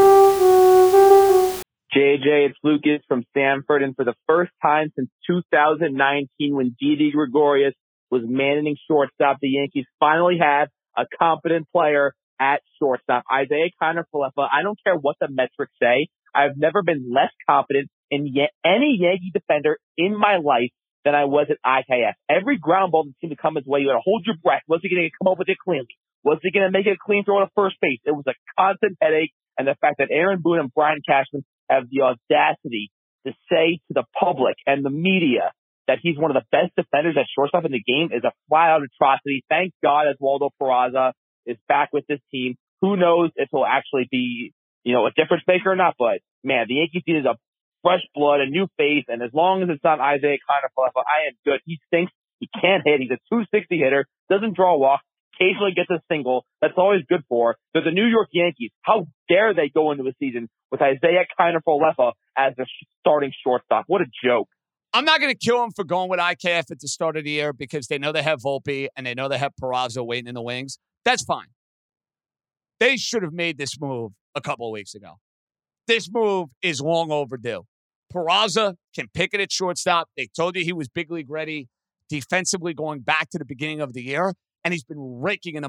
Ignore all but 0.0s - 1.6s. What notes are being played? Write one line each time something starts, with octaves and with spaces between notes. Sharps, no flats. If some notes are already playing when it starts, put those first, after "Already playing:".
Already playing: G4
F#4
G4
G4
F#4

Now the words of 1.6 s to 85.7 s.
JJ, it's Lucas from Sanford. And for the first time since 2019, when Didi Gregorius was managing shortstop, the Yankees finally have a competent player at shortstop. Isiah Kiner-Falefa, I don't care what the metrics say. I've never been less confident in any Yankee defender in my life than I was at IKF. Every ground ball that seemed to come his way, you had to hold your breath. Was he going to come up with it cleanly? Was he going to make it a clean throw to first base? It was a constant headache. And the fact that Aaron Boone and Brian Cashman have the audacity to say to the public and the media that he's one of the best defenders at shortstop in the game is a flat out atrocity. Thank God Oswaldo Peraza is back with this team. Who knows if he'll actually be, you know, a difference maker or not, but man, the Yankees need a fresh blood, a new face, and as long as it's not Isiah Kiner-Falefa, I am good. He stinks. He can't hit. He's a 260 hitter, doesn't draw a walk, occasionally gets a single. That's always good for. They're the New York Yankees. How dare they go into a season with Isiah Kiner-Falefa as the starting shortstop? What a joke. I'm not going to kill him for going with IKF at the start of the year because they know they have Volpe and they know they have Peraza waiting in the wings. That's fine. They should have made this move a couple weeks ago. This move is long overdue. Peraza can pick it at shortstop. They told you he was big league ready defensively going back to the beginning of the year, and he's been raking in the